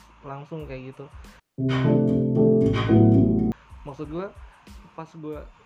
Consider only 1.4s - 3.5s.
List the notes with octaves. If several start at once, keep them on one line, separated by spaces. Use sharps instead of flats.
C3
F3 A3 D4 G4
C3
F3 A3 D4 G4
A1
A2 F#3 B3 E4
A1